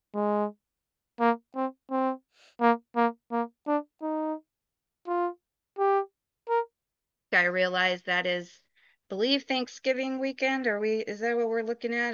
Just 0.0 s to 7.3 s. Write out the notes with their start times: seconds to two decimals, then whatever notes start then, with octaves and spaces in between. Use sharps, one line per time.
0.14 G#3
1.20 A#3
1.55 C4
1.90 C4
2.61 A#3
2.96 A#3
3.31 A#3
3.67 D4
4.02 D#4
5.07 F4
5.78 G4
6.49 A#4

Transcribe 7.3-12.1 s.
I realize that is, I believe Thanksgiving weekend. Are we? Is that what we're looking at?